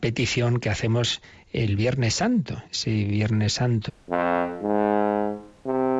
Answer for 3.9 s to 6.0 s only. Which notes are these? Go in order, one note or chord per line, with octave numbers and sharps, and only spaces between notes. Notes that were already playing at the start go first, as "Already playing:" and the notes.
F2
G#2
C3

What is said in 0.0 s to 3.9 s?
petición que hacemos el Viernes Santo, ese Viernes Santo